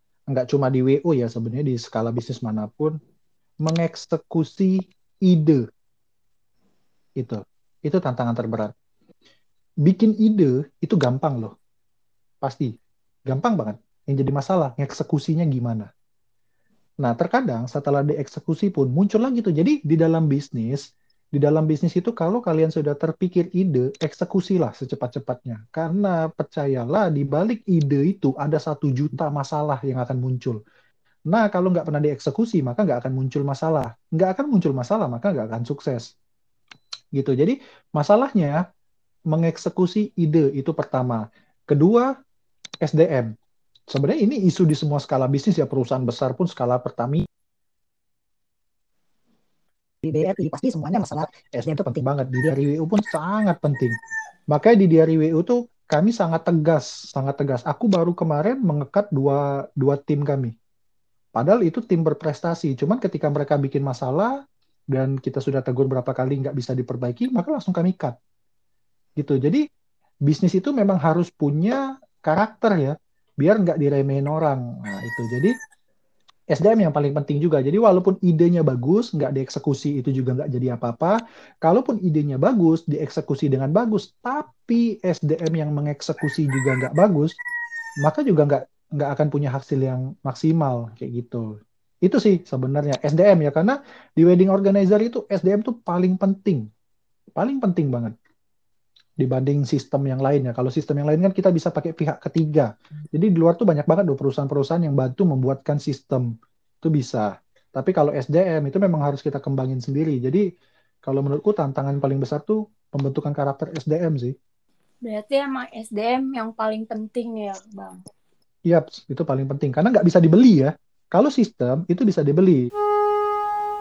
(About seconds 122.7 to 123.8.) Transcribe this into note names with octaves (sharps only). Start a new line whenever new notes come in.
G#4